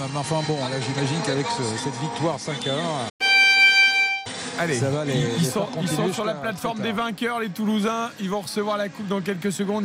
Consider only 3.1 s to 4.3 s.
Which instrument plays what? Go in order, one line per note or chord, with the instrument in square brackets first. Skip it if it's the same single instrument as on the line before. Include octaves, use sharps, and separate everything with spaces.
[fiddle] G5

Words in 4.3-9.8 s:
Allez, ça va les, ils, les sont, ils sont sur la plateforme des vainqueurs, les Toulousains. Ils vont recevoir la coupe dans quelques secondes.